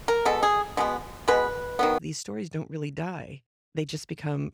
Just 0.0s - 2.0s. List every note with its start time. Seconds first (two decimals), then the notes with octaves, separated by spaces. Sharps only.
0.08 A#4
0.25 B2 G#3 B3 A4
0.43 G#4
0.77 B2 G#3 B3
1.28 B2 G#3 B3 B4
1.79 D#3 F#3 B3